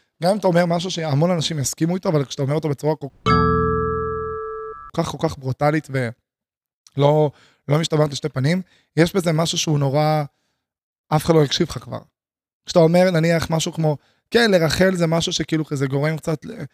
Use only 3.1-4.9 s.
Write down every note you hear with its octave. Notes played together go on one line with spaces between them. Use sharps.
B1 E2 A4 D6 E6 G#6